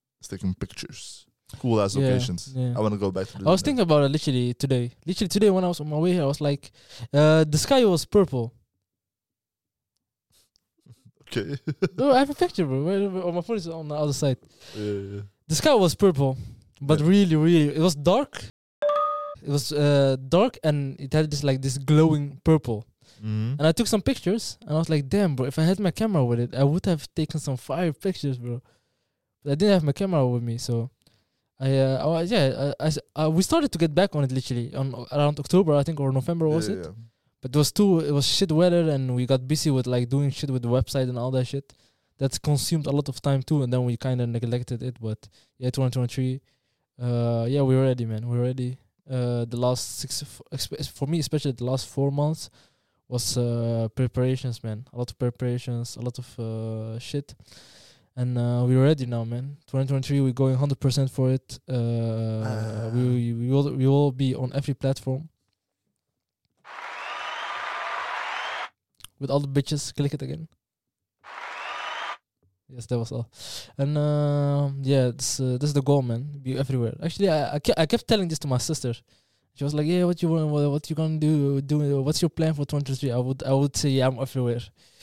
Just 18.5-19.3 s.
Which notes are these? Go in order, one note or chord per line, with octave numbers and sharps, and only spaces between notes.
D5
D6
D#6